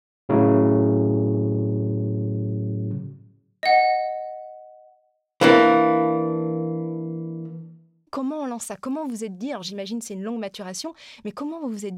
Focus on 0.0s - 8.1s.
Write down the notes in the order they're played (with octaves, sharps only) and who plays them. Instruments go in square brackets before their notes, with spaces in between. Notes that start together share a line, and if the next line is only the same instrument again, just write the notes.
[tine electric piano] A2 C#3 F#3
[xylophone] D#5 F#5
[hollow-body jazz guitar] E3 A#3 D4